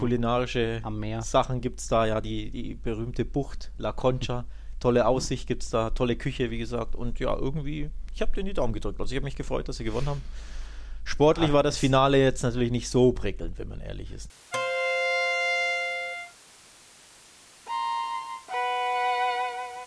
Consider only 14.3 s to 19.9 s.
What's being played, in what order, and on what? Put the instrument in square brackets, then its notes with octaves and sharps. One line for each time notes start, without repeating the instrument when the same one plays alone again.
[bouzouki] C5 [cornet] F5
[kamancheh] A#5 C6
B4 F#5